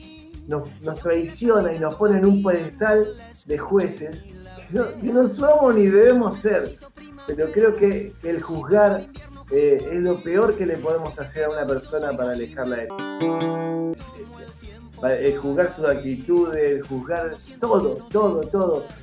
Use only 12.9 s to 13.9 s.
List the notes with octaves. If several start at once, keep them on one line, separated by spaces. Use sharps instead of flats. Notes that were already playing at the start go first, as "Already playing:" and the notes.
Already playing: G3
D4
E3
E3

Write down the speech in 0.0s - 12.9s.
nos, traiciona y nos pone en un pedestal de jueces que no, que no somos ni debemos ser. Pero creo que el juzgar eh, es lo peor que le podemos hacer a una persona para alejarla de la